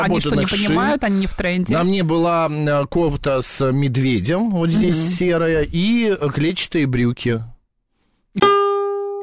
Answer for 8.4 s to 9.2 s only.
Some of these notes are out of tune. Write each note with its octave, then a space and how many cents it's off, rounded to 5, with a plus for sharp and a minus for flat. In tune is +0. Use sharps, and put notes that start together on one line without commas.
G4 +45